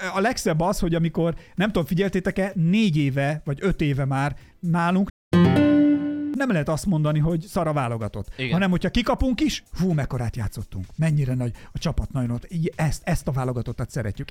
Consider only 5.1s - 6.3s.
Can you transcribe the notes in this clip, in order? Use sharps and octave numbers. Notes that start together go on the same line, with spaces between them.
F3
C3
D4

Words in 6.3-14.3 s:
nem lehet azt mondani, hogy szara válogatott, Igen. hanem hogyha kikapunk is, hú, mekkorát játszottunk, mennyire nagy a csapat nagyon ott, ezt, ezt a válogatottat szeretjük.